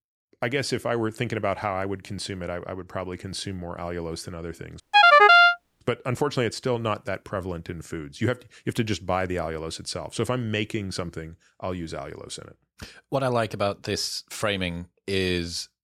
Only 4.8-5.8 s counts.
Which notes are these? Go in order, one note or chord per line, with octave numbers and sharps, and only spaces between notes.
G#5
F5
D5
G#4
F5